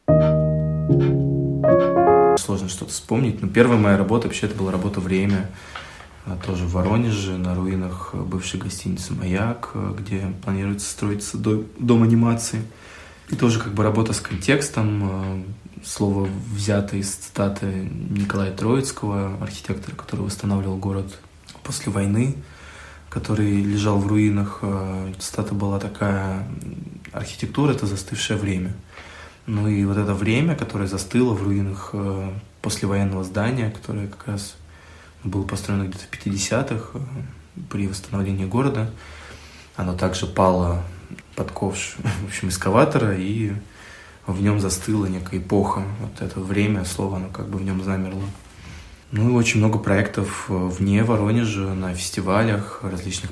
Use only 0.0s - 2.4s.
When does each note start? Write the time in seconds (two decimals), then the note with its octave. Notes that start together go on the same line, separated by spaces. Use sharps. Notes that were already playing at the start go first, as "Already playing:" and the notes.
0.08 D#2 D#3 D#5
0.89 C#2 C#3 F3
1.64 D#5
1.68 C#2 C#3 F3 C#5
1.96 F4
2.07 G#4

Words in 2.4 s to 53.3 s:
сложно что-то вспомнить. Но первая моя работа, вообще, это была работа «Время», тоже в Воронеже, на руинах бывшей гостиницы «Маяк», э, где планируется строиться дом анимации. И тоже как бы работа с контекстом, слово взято из цитаты Николая Троицкого, архитектора, который восстанавливал город после войны который лежал в руинах. Э, цитата была такая, архитектура— это застывшее время. Ну и вот это время, которое застыло в руинах э, послевоенного здания, которое как раз было построено где-то в 50-х э, при восстановлении города, оно также пало под ковш, в общем, эскаватора, и в нем застыла некая эпоха. Вот это время, слово, оно как бы в нем замерло. Ну и очень много проектов э, вне Воронежа, на фестивалях, различных